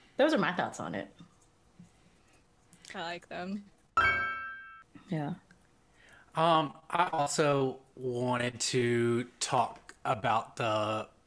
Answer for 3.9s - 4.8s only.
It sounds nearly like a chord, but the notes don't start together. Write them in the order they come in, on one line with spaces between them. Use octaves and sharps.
E6 G6 C#7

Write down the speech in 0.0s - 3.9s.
those are my thoughts on it. I like them.